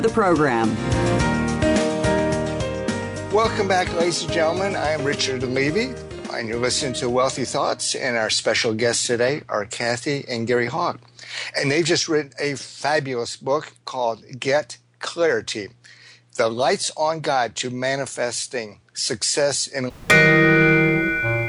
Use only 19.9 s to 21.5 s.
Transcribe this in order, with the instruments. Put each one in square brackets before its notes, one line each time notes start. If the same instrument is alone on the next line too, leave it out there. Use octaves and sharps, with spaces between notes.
[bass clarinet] D#3 [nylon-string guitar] E3 F#3 G3 [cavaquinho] D#5 [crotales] F#6 C7 D7
[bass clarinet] A#2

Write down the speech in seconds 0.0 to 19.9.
the program. Welcome back, ladies and gentlemen. I am Richard Levy and you're listening to Wealthy Thoughts. And our special guests today are Cathy and Gary Hawk. And they've just written a fabulous book called Get Clarity The Lights on Guide to Manifesting Success in